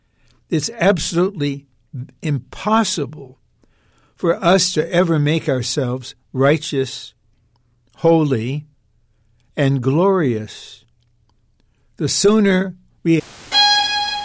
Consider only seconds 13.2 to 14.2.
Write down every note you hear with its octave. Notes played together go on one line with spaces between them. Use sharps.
G#5
G#5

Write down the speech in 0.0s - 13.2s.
It's absolutely impossible for us to ever make ourselves righteous, holy, and glorious. The sooner we